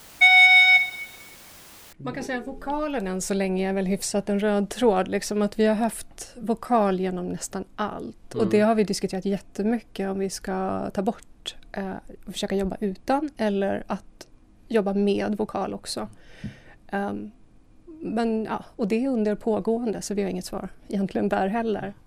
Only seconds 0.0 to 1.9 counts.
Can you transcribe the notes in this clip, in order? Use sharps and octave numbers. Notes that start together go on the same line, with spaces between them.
F#5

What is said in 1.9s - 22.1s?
Man kan säga att vokalen än så länge är väl hyfsat en röd tråd. Liksom att vi har haft vokal genom nästan allt. Och Mm. det har vi diskuterat jättemycket om vi ska ta bort eh, och försöka jobba utan eller att jobba med vokal också. Ehm, men ja, och det är under pågående så vi har inget svar egentligen där heller.